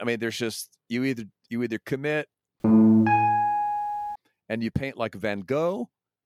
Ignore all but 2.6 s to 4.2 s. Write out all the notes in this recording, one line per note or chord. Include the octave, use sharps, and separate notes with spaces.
A2
G#5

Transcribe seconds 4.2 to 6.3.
and you paint like Van Gogh,